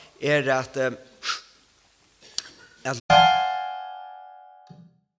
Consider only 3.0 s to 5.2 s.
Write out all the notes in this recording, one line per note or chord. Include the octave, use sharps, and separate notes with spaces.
D5 F5 F#5 G#5 A5 C6